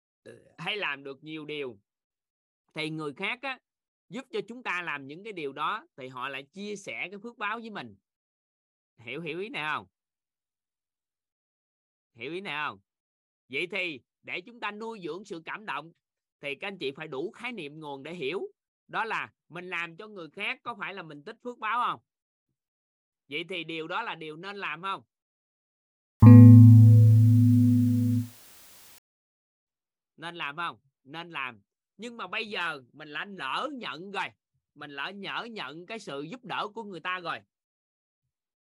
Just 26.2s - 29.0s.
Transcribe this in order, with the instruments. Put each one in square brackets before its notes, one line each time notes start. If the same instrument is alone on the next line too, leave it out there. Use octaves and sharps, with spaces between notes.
[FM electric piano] A2 B3